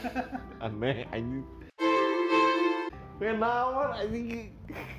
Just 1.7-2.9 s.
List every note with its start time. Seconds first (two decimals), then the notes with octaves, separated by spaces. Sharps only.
1.80 E4 A4 C5
1.97 G4
2.14 F4
2.30 E4 A4 C5
2.55 F4